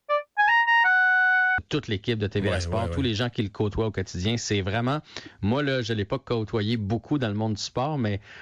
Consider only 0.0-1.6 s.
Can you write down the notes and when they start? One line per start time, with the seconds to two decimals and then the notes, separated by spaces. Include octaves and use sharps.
0.10 D5
0.38 G#5
0.48 A#5
0.67 A#5
0.85 F#5